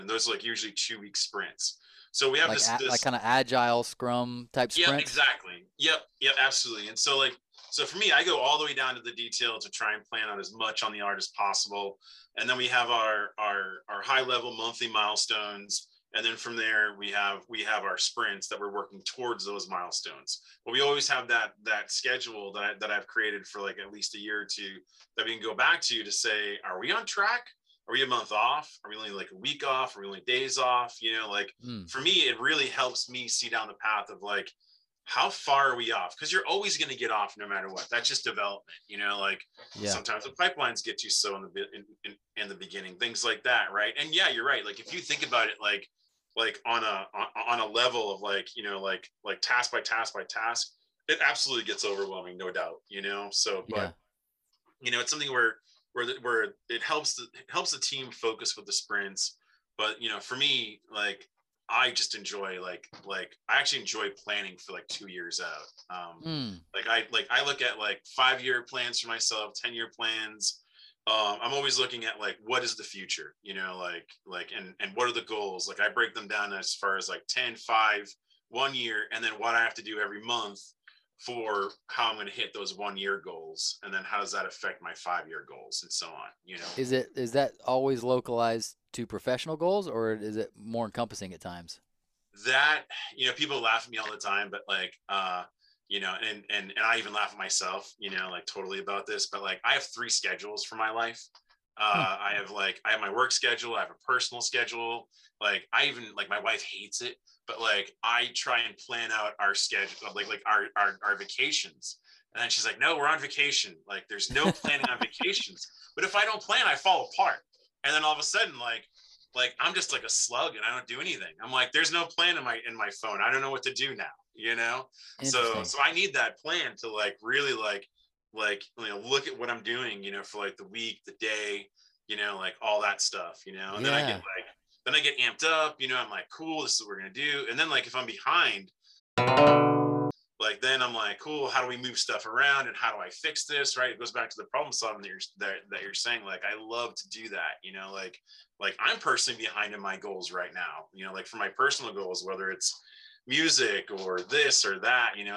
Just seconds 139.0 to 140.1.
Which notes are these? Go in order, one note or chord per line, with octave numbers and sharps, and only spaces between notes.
B2
C3
D3
B2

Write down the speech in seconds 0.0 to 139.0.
And those are like usually two week sprints. So we have Like this, this like kind of agile scrum type yeah, sprints? exactly. Yep, yep, absolutely. And so like so for me, I go all the way down to the detail to try and plan out as much on the art as possible. And then we have our our our high level monthly milestones. And then from there we have we have our sprints that we're working towards those milestones. But we always have that that schedule that I, that I've created for like at least a year or two that we can go back to to say, are we on track? Are we a month off? Are we only like a week off? Are we only days off? You know, like Mm, for me, it really helps me see down the path of like, how far are we off? Because you're always going to get off no matter what. That's just development, you know. Like yeah. sometimes the pipelines get you so in the in, in, in the beginning, things like that, right? And yeah, you're right. Like if you think about it, like like on a on, on a level of like you know like like task by task by task, it absolutely gets overwhelming, no doubt. You know. So, but Yeah. you know, it's something where where the, where it helps the it helps the team focus with the sprints. But you know, for me, like I just enjoy like like I actually enjoy planning for like two years out. Um, Mm, like I like I look at like five year plans for myself, ten year plans. Um, I'm always looking at like what is the future, you know, like like and and what are the goals? Like I break them down as far as like 10, 5, one year, and then what I have to do every month for how I'm going to hit those one year goals, and then how does that affect my five year goals, and so on. You know, Is it is that always localized to professional goals or is it more encompassing at times? that you know people laugh at me all the time but like uh you know and and and i even laugh at myself you know like totally about this but like i have three schedules for my life uh i have like i have my work schedule i have a personal schedule. Like i even like my wife hates it but like i try and plan out our schedule like like our our, our vacations. And then she's like no we're on vacation. Like there's no planning on vacations. But if i don't plan i fall apart. And then all of a sudden like like I'm just like a slug and I don't do anything. I'm like, there's no plan in my in my phone. I don't know what to do now, you know? So so I need that plan to like really like like you know look at what I'm doing, you know, for like the week, the day, you know, like all that stuff, you know. And then I get like then I get amped up, you know, I'm like, cool, this is what we're gonna do. And then like if I'm behind,